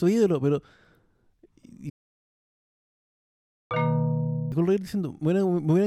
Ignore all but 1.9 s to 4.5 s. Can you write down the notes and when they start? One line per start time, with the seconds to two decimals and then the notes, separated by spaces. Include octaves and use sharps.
3.71 B2
3.74 D#3
3.76 A#3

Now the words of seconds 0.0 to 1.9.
su ídolo, pero. Y